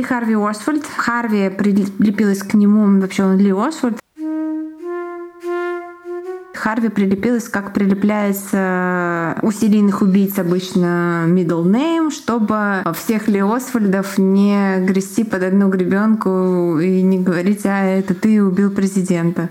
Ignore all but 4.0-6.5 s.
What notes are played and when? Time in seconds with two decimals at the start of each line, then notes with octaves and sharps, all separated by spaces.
4.17 D#4
4.79 F4
5.42 F4
6.04 F4
6.24 F#4